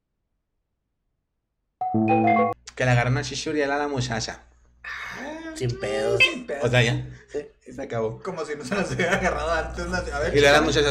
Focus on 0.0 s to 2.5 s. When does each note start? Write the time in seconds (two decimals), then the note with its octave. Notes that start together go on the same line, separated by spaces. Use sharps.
1.81 F#5
1.94 A2
2.08 B4 G5 D#7
2.24 F5 F#5 C7
2.36 B4 C#6